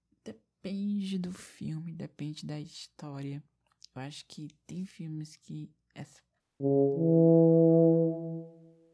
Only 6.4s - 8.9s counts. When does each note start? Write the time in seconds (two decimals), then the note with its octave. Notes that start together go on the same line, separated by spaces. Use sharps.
6.61 C#3
6.96 E3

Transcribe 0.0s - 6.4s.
depende do filme, depende da história. Eu acho que tem filmes que essa